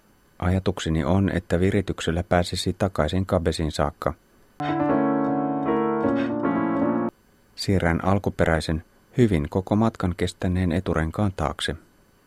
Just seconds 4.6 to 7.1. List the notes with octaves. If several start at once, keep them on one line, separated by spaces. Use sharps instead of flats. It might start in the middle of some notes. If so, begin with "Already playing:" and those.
Already playing: D3
E4
D4
A3 C#4 E4 A#4
D3
A3 E4 A#4
A#2 C#4
D4
F3 A3 C#4
E4
C#4
A#2 D4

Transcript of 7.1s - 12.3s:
Siirrän alkuperäisen, hyvin koko matkan kestäneen eturenkaan taakse.